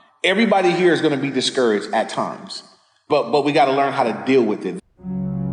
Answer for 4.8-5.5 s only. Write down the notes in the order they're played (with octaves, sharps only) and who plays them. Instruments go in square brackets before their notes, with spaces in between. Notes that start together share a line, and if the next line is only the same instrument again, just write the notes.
[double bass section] C#2 C#3 F#3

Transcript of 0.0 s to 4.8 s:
Everybody here is going to be discouraged at times, but, but we got to learn how to deal with it.